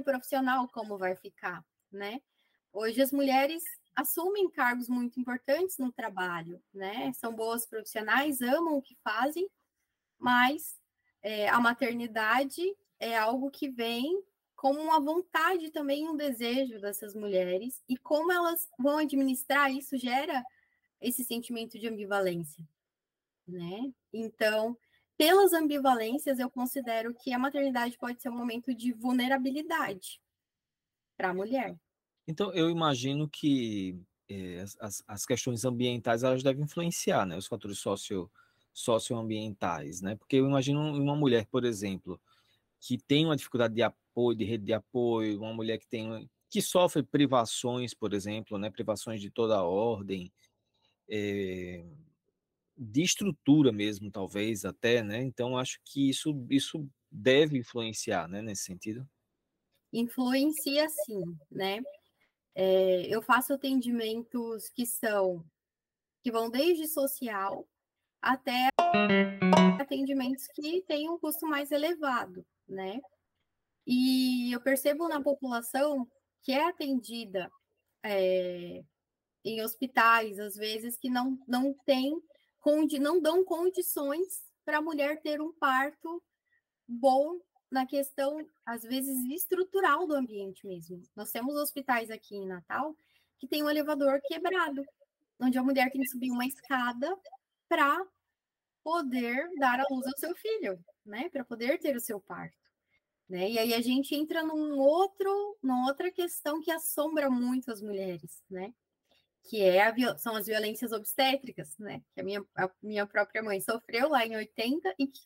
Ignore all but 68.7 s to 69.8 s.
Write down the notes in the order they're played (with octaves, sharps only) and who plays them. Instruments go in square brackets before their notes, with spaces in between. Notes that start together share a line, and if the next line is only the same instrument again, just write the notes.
[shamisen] F4
[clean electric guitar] G#3
G3
F#3
[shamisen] D#4
[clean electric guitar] F#3 [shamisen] E4